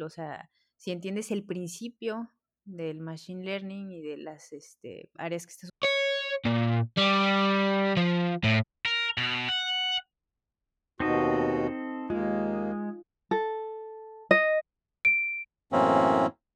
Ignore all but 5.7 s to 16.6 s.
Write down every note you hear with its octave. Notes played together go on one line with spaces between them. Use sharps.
C#5
A#2
G3
F3
A2
A#4
B2
F#5
D#2 B2 C4 D#4 F#4 A4 D#5
D#2 G#3 A#3 F4
A4
D#5
D7
F#2 A2 E3 A#3 C4 C#4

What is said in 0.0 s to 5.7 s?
o sea, si entiendes el principio del machine learning y de las este, áreas que estás